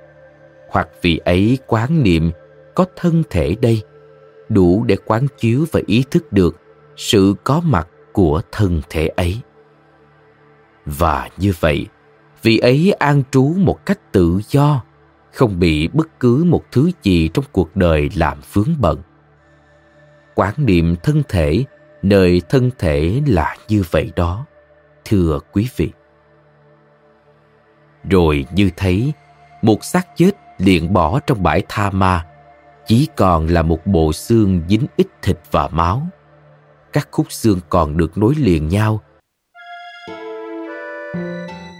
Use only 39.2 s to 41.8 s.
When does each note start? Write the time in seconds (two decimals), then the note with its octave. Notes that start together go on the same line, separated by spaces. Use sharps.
39.54 F5 G#6
40.07 E4 G#4 A4
40.67 B4 D5
41.14 F3 B6
41.48 E2 G3 A5